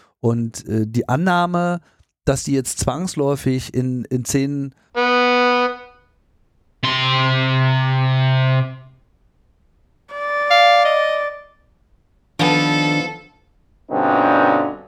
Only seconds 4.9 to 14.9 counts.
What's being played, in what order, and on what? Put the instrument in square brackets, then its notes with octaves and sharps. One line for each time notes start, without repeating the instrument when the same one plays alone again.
[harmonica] B3
[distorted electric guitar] C3 C6
[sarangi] D5
[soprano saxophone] F5
D#5
[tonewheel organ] D#3 D4 [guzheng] F3 B3 [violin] A4
[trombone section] G2 B2 D3 C4 C#4 D#4